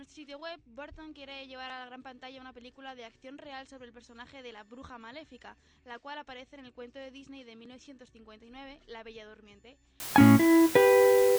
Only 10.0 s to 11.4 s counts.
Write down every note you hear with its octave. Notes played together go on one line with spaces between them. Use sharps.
A2 C#4 G#5
E4
G4 B4